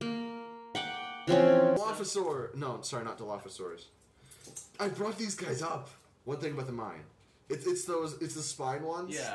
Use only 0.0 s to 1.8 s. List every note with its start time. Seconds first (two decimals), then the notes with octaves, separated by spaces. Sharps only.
0.01 A#3
0.75 F#5 G5 D6
1.27 E3 F3 C4 C#4